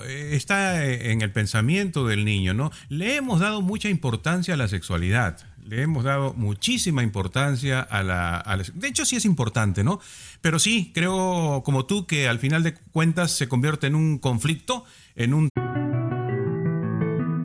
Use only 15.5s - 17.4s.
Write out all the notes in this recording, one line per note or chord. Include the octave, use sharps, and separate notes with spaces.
B2 F#4
B2 D4
B2 E4
B2 F#4
A2 G4
E3
E3
A2
E3 A4
E3 B3